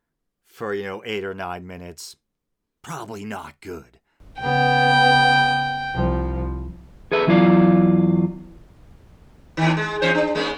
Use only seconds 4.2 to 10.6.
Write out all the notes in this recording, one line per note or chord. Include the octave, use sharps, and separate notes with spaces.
C#3 B3 G5
C2 F3
G#4 A4 B4 E5
E2 F#3 E4 F4 D5 F5
D#2 D#3
G#3
E2 C#4 C5
D4
G#3 A#3 C#4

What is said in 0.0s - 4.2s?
for, you know, eight or nine minutes probably not good.